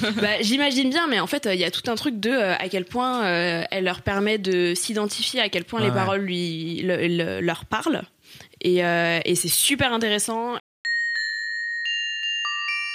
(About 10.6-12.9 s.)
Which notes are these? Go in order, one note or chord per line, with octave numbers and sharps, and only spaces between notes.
A#6
A6
F7
F7
D6
D7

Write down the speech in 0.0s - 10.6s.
bah, j'imagine bien, mais en fait, il y a tout un truc de euh, à quel point euh, elle leur permet de s'identifier, à quel point Ouais, les ouais. paroles lui le- le- leur parlent. Et, euh, et c'est super intéressant.